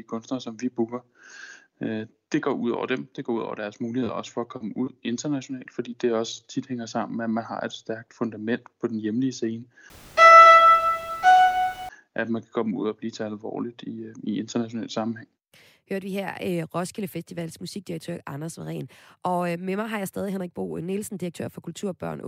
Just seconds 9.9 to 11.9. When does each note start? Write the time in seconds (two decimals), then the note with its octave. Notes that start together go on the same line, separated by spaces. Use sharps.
10.18 E5
11.24 F#5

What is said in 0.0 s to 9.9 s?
kunstnere, som vi booker. Øh, det går ud over dem, det går ud over deres muligheder også for at komme ud internationalt, fordi det også tit hænger sammen med, at man har et stærkt fundament på den hjemlige scene,